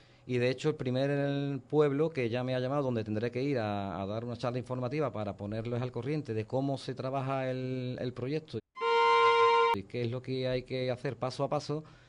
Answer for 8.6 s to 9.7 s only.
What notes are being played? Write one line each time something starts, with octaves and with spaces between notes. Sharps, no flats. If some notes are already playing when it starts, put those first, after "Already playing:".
A#4 C6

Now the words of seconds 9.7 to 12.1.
y qué es lo que hay que hacer paso a paso,